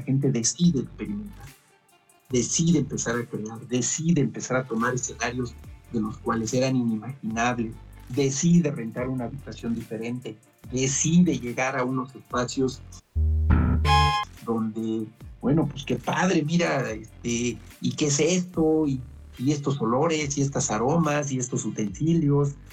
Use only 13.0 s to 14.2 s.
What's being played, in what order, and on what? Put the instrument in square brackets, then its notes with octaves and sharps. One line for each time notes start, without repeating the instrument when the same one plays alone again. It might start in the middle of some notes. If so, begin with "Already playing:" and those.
[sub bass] D#2
[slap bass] D1 B1 G#2
[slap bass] D3 [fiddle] G#5 C6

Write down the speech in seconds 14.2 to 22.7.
donde, bueno, pues qué padre, mira, este, ¿y qué es esto? Y, estos olores, y estas aromas, y estos utensilios,